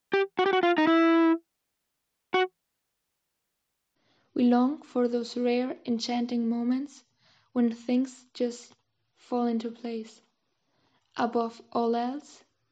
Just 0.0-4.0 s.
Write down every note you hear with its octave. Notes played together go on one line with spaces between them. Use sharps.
G4
F#4
G4
F#4
F4
D#4
E4
F#4